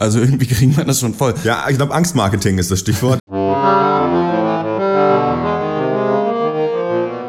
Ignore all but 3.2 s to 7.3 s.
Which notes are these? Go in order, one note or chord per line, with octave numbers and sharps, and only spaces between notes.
G2
C#3
G3
D3
F2
F3
A2
E3
A2
G3
D3
B2
E2
G#3
D#3
C3
G#3
C#3
A#3
D#3
A#3
F3
A#2
B2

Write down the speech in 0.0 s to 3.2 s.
Also irgendwie kriegen wir das schon voll. Ja, ich glaube, Angstmarketing ist das Stichwort.